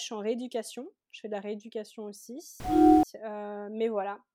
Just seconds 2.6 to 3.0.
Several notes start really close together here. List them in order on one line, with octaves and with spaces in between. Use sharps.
F#5 D#4 F4 G4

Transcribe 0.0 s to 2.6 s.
Je suis en rééducation. Je fais de la rééducation aussi.